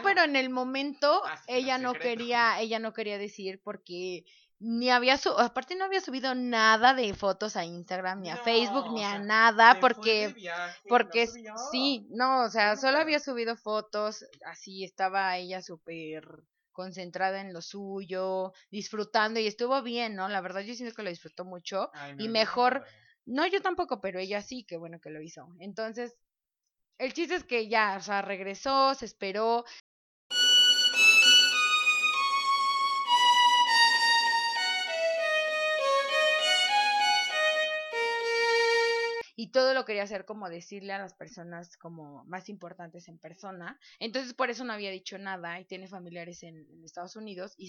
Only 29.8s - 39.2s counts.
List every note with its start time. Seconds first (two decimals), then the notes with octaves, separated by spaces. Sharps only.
30.33 F#6
30.94 E6
31.25 F#6
31.54 D#6
31.85 D#6
32.16 C#6
33.07 B5
33.68 A#5
33.98 A#5
34.29 A#5
34.58 F#5
34.90 E5
35.20 D#5
35.50 D#5
35.81 C#5
36.11 D#5
36.41 F#5
36.71 G#5
37.02 F#5
37.32 D#5
37.93 A#4
38.23 A#4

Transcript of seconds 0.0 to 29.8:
pero en el momento Ah, sí, ella no secreto. quería, ella no quería decir porque ni había su, aparte no había subido nada de fotos a Instagram, ni a No, Facebook, ni a sea, nada, porque, viaje, porque no sí, no, o sea, no solo había subido fotos, así estaba ella súper concentrada en lo suyo, disfrutando y estuvo bien, ¿no? La verdad yo siento que lo disfrutó mucho. Ay, y no, mejor-. No, yo tampoco, pero ella sí, qué bueno que lo hizo. Entonces, el chiste es que ya, o sea, regresó, se esperó